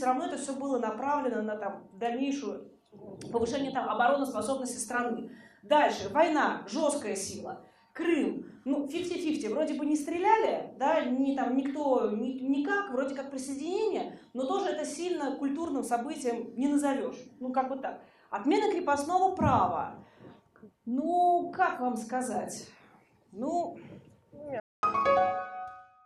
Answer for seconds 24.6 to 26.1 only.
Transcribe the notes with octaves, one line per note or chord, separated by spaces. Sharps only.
D#6
C#6
C#5
F#5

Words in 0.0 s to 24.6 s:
равно это все было направлено на там, дальнейшую повышение там, обороноспособности страны. Дальше, война, жесткая сила. Крым, ну, 50-50, вроде бы не стреляли, да, ни, там, никто, ни, никак, вроде как присоединение, но тоже это сильно культурным событием не назовешь. Ну, как бы так. Отмена крепостного права. Ну, как вам сказать? Ну, Мягко.